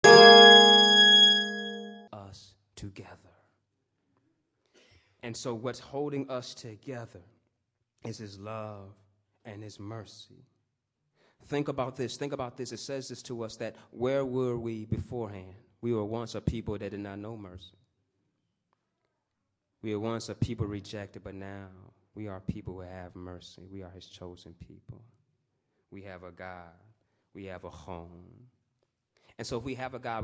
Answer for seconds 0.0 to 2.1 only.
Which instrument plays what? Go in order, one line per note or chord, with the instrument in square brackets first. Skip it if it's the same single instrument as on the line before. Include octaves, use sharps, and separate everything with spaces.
[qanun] G#3 A#3 [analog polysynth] G#6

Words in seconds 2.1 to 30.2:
us together. And so, what's holding us together is his love and his mercy. Think about this. Think about this. It says this to us that where were we beforehand? We were once a people that did not know mercy. We were once a people rejected, but now we are people who have mercy. We are his chosen people. We have a God. We have a home. And so if we have a God,